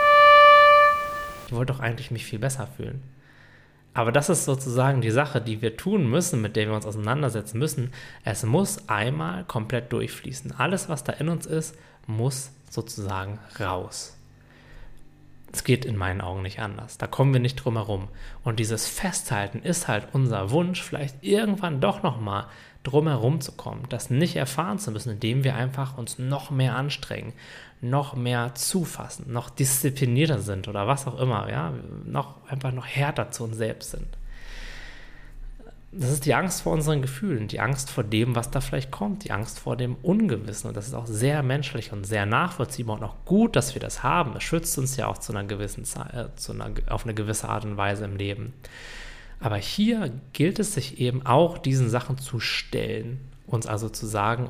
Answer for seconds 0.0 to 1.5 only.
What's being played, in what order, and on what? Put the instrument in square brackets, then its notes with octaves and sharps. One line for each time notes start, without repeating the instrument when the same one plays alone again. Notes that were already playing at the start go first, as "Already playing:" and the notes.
Already playing: [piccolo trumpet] D5